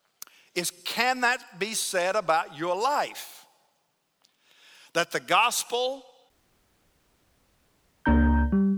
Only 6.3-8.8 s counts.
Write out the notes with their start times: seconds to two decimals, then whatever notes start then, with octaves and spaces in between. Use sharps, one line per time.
8.06 C#2 A#3 D4 A#5 G6
8.52 G3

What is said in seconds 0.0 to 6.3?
is can that be said about your life? That the gospel